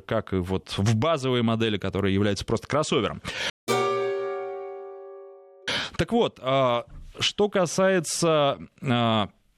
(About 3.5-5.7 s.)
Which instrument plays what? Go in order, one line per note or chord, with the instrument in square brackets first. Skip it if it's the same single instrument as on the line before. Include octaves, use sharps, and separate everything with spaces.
[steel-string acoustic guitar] E4 G4 A#4 B4 C#5 F#5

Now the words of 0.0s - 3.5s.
как и вот в базовой модели, которая является просто кроссовером.